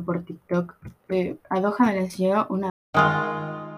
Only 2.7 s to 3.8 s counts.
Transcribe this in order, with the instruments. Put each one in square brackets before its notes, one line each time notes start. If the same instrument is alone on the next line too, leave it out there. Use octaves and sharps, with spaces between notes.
[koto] D#3 G#3 F4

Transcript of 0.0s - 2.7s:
por TikTok. Eh, a Doha me la enseñó una